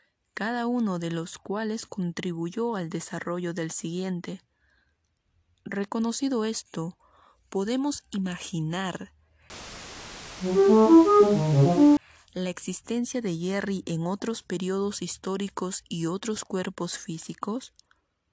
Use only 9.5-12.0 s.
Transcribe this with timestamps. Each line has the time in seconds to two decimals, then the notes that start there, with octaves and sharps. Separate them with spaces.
10.40 F#3
10.54 G4
10.67 A3
10.87 E4
11.04 G#4
11.21 G#3
11.33 D#3
11.51 C#3
11.63 F3
11.75 D4